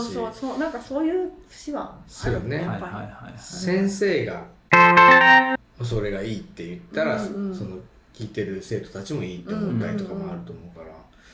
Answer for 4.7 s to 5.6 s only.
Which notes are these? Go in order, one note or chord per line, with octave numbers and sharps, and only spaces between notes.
F3 A4 C5
A4 C5
C4 A5
G5 A#5